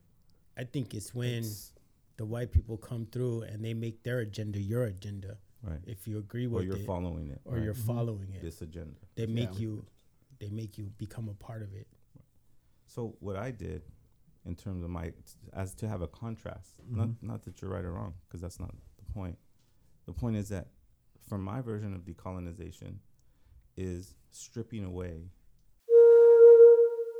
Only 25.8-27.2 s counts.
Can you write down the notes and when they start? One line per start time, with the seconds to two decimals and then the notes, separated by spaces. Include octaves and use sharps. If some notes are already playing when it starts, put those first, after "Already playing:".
25.90 A#4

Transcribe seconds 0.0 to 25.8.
I think it's when It's- the white people come through and they make their agenda your agenda. right If you agree with it, or you're it, following it or right? you're following it, this agenda they make Yeah. you, they make you become a part of it. So what I did, in terms of my, as to have a contrast, mm-hmm. not not that you're right or wrong, because that's not the point. The point is that, for my version of decolonization, is stripping away